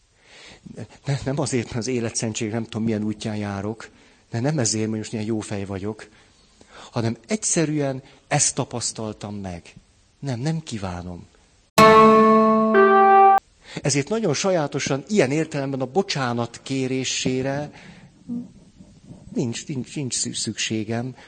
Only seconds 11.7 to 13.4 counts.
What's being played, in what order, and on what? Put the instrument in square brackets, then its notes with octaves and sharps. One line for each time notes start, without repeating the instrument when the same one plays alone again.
[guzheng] A3
[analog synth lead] G4